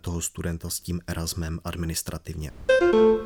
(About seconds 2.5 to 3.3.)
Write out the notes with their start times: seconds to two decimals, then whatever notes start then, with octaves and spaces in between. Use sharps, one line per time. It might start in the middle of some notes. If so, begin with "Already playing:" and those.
2.69 C5
2.81 F4
2.93 A3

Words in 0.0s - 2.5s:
toho studenta s tím Erasmem administrativně,